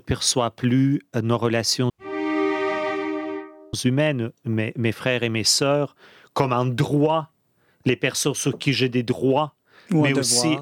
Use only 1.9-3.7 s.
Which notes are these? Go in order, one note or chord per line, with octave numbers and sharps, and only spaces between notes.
D#4 G4